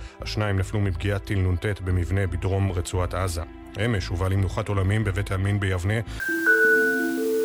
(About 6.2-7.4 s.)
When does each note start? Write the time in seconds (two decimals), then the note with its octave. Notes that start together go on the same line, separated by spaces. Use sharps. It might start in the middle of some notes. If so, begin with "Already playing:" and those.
Already playing: G6
6.29 E4
6.46 A4 F#6
6.64 C4
6.82 C4
6.99 E4
7.17 A4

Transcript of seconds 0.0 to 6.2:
השניים נפלו מפגיעת טיל נ"ט במבנה בדרום רצועת עזה. אמש הובא למנוחת עולמים בבית העלמין ביבנה